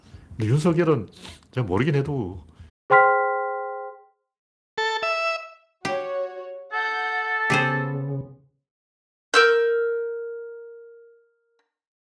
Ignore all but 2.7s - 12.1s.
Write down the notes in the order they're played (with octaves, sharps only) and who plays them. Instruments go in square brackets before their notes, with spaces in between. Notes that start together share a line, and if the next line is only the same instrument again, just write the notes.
[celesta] G#4 C5 G5 C6 F6 B6
[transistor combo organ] A4
E5
[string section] F#4 C#5 [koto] G4
[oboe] A4 [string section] F#5 G6
[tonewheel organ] C#3 [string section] B3 [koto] G4 G#4 C5
[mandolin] A#4 E6 G6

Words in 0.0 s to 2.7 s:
근데 윤석열은 제가 모르긴 해도